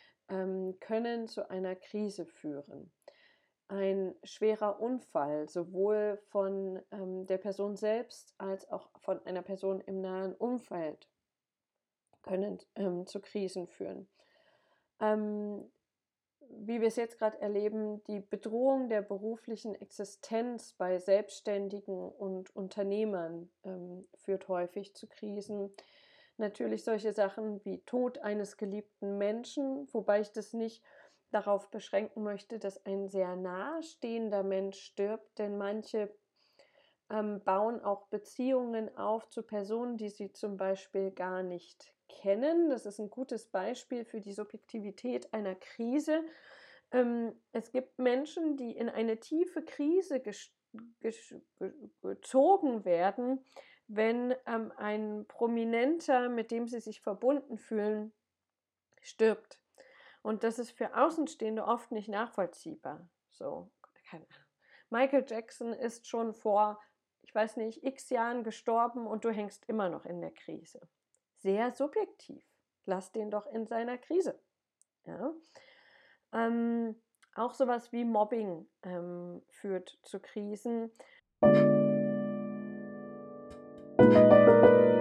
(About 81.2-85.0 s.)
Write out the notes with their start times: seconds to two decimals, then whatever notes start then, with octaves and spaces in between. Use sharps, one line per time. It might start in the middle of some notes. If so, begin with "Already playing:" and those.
81.42 D3 G#3 B3 D4 F4 D5
83.99 A#2 G#3 D#4 B4
84.15 D#5
84.31 D5
84.47 A#4
84.63 B4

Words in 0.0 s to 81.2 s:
ähm, können zu einer Krise führen. Ein schwerer Unfall, sowohl von ähm, der Person selbst als auch von einer Person im nahen Umfeld, können ähm, zu Krisen führen. Ähm, wie wir es jetzt gerade erleben, die Bedrohung der beruflichen Existenz bei Selbstständigen und Unternehmern ähm, führt häufig zu Krisen natürlich solche Sachen wie Tod eines geliebten Menschen, wobei ich das nicht darauf beschränken möchte, dass ein sehr nahestehender Mensch stirbt, denn manche ähm, bauen auch Beziehungen auf zu Personen, die sie zum Beispiel gar nicht kennen. Das ist ein gutes Beispiel für die Subjektivität einer Krise. Ähm, es gibt Menschen, die in eine tiefe Krise gezogen werden, wenn ähm, ein Prominenter, mit dem sie sich verbunden fühlen, stirbt. Und das ist für Außenstehende oft nicht nachvollziehbar. So, Michael Jackson ist schon vor, ich weiß nicht, x Jahren gestorben und du hängst immer noch in der Krise. Sehr subjektiv. Lass den doch in seiner Krise. Ja? Ähm, auch sowas wie Mobbing ähm, führt zu Krisen.